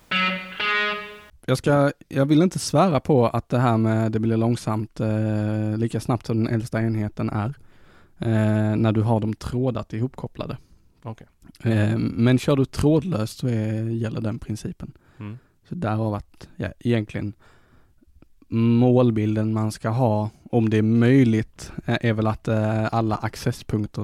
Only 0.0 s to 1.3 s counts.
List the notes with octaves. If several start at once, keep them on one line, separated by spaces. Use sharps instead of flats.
F#3
G#3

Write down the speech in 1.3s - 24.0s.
jag ska, jag vill inte svära på att det här med det blir långsamt eh, lika snabbt som den äldsta enheten är. Eh, när du har dem trådat ihopkopplade. Okej. Ehm, men kör du trådlöst så är, gäller den principen. Mm. Så därav att, ja, egentligen målbilden man ska ha, om det är möjligt, är är väl att eh, alla accesspunkter